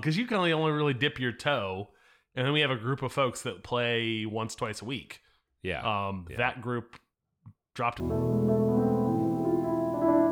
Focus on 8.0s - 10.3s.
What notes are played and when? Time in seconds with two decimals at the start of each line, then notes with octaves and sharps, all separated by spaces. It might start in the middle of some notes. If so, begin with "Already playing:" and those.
Already playing: E2 B2
8.10 A3
8.29 G#3
8.48 A3
8.68 B3
8.77 C4
9.06 G#2 E3 C4
9.25 E4
9.37 G#4
9.45 F4
9.63 E4
9.94 D4
10.01 E4
10.08 D4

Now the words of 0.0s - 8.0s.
because you can only only really dip your toe, and then we have a group of folks that play once twice a week. Yeah. Um, Yeah. that group dropped